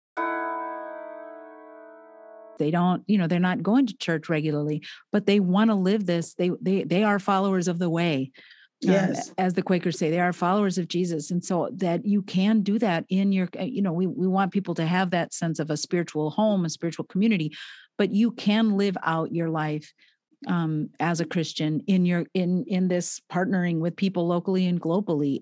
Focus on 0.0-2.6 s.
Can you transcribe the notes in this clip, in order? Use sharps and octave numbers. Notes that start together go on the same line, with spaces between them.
A3 D#4 E4 F#5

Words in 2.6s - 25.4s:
They don't you know they're not going to church regularly but they want to live this. They they they are followers of the way yes. um, as the quakers say. They are followers of jesus. And so that you can do that in your uh, you know we, we want people to have that sense of a spiritual home a spiritual community but you can live out your life um, as a christian in your in in this partnering with people locally and globally